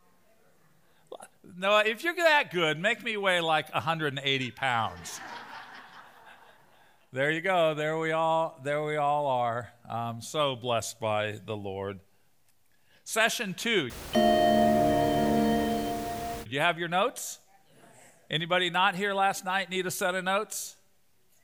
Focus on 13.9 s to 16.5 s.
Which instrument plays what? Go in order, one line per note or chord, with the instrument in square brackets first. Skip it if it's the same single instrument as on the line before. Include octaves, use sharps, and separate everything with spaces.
[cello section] D2 A2 A#4 [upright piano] A3 F4 [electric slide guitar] D#5 [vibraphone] F5